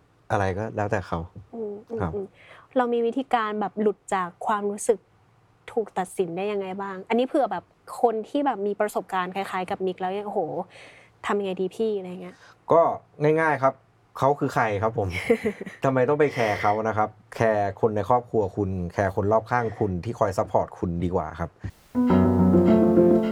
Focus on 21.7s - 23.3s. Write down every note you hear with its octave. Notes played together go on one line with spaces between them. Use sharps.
B3
F#2
F#2
F#3
F3
A3
F3
F3
A3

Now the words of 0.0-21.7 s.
อะไรก็แล้วแต่เขาอืมอืมครับอืมเรามีวิธีการแบบหลุดจากความรู้สึกถูกตัดสินได้ยังไงบ้าง อันนี้เผื่อแบบคนที่แบบมีประสบการณ์คล้าย ๆ กับมิกแล้วเนี่ยโอ้โหทำยังไงดีพี่อะไรเงี้ยก็ง่าย ๆครับเขาคือใครครับผม ทำไมต้องไป care เขานะครับ care คนในครอบครัวคุณ care คนรอบข้างคุณที่คอย support คุณดีกว่าครับ